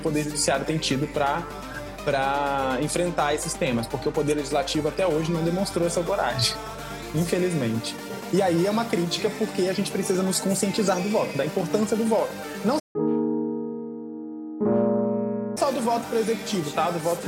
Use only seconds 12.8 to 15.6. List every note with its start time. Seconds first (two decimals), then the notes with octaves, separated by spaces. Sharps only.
12.95 D#3 A#3 G#4
14.60 A#2 G#3